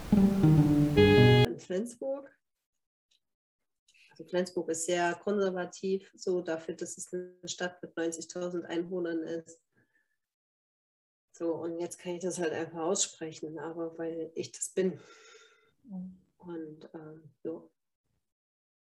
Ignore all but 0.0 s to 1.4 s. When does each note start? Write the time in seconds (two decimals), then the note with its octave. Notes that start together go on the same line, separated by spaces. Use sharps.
0.12 G#3
0.17 G3
0.43 D#3
0.57 D3
0.97 G2 G#4
1.18 B2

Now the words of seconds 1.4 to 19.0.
in Flensburg also Flensburg ist sehr konservativ, so dafür, dass es eine Stadt mit 90.000 Einwohnern ist. So, und jetzt kann ich das halt einfach aussprechen, aber weil ich das bin. Mhm. Und ähm, so.